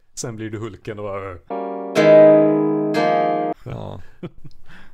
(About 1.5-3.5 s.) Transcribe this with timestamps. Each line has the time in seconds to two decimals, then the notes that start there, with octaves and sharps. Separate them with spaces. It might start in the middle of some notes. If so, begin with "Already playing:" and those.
Already playing: G3 A#3 C#4 F#4
1.95 D#3 G#3 B3 E4
2.94 F3 A#3 D#4 G#4